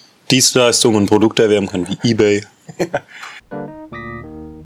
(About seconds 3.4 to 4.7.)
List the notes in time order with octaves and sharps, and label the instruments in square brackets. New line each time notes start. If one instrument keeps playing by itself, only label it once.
[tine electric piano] D3 G3 A#3 D4 B4
D#4
D2 A#2 D6 D#6 A#6 B6
D#2 D#3